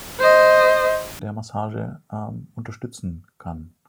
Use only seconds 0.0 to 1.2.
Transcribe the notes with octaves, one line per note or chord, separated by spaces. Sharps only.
C5 D#5